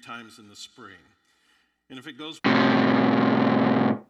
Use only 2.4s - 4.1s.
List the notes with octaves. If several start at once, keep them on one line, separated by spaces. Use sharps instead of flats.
A2 C3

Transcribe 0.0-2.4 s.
times in the spring. And if it goes